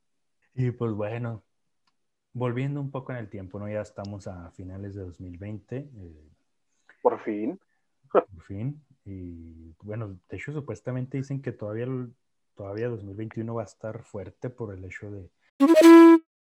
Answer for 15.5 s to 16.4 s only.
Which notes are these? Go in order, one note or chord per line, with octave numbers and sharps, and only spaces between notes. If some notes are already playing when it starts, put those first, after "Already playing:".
C#4
E4
D#5
E4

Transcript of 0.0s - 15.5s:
Y pues bueno, volviendo un poco en el tiempo, ¿no? Ya estamos a finales de 2020. Eh, por fin. Por fin. Y bueno, de hecho, supuestamente dicen que todavía, todavía 2021 va a estar fuerte por el hecho de,